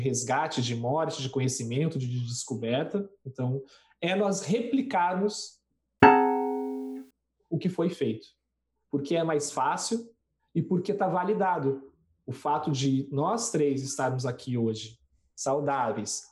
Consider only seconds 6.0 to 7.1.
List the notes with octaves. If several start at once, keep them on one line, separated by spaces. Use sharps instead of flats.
C4 G#4 F#5 A5 A#5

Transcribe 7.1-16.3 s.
o que foi feito, porque é mais fácil e porque está validado o fato de nós três estarmos aqui hoje saudáveis,